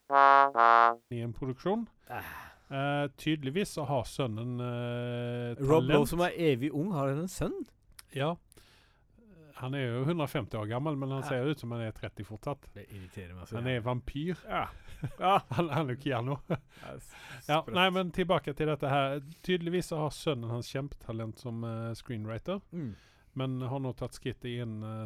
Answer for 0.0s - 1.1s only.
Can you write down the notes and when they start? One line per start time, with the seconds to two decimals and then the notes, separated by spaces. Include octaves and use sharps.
0.12 C#3
0.56 A#2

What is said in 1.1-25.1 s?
i en produksjon. Ah. Eh, tydeligvis så har sønnen uh, Rob Lowe, som er evig ung, har han en sønn? Ja. Han er jo 150 år gammel, men han Ja. ser ut som han er 30 fortsatt. Det irriterer meg så Han er vampyr. Ja. ja. Han, han er Keanu. Ja, nei, men tilbake til dette her. Tydeligvis har sønnen hans kjempetalent som uh, screenwriter, mm. men har nå tatt skrittet inn uh,